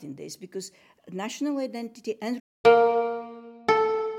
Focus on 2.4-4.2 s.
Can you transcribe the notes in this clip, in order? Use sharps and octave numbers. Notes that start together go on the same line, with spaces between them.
A#3
A4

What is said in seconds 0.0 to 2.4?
in this because national identity and